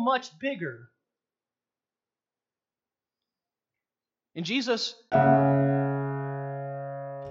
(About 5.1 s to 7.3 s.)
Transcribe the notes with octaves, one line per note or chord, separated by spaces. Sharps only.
C#3 E5 F#5